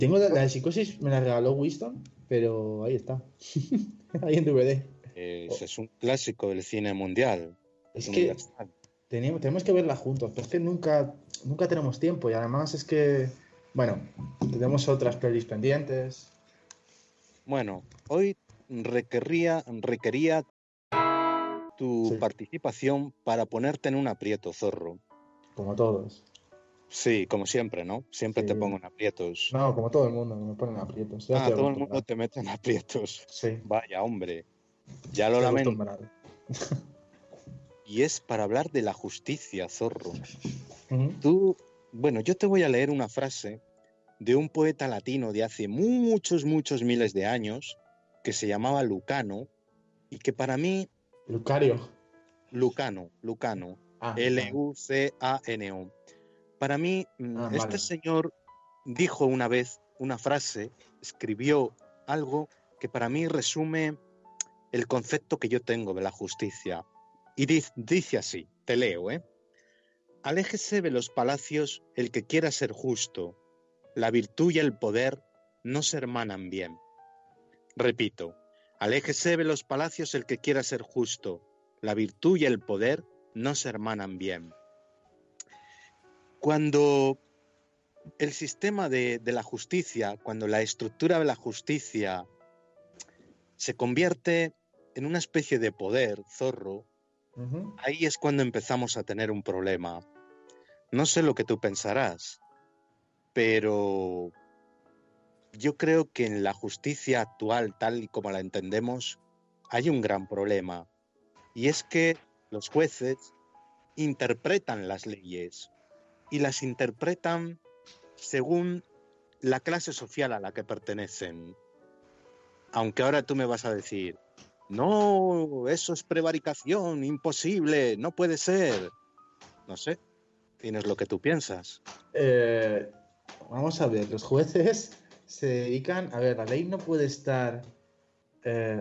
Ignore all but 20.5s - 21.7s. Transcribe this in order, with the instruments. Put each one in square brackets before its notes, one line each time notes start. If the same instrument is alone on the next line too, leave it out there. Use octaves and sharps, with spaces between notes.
[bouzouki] C#3 G#3 A#3 [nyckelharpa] E4 [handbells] G#5 E6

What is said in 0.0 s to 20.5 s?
tengo la, la, de psicosis, me la regaló Winston, pero ahí está. ahí en DVD. Es, oh. es, un clásico del cine mundial. Es que tenemos, tenemos, que verla juntos, pero es que nunca, nunca tenemos tiempo y además es que, bueno, tenemos otras pelis pendientes. Bueno, hoy requería, requería